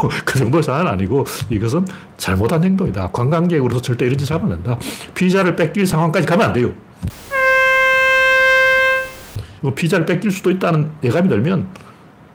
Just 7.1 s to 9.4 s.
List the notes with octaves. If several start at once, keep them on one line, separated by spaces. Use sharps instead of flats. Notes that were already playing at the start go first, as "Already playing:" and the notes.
C5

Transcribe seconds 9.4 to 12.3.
피자를 뺏길 수도 있다는 예감이 들면,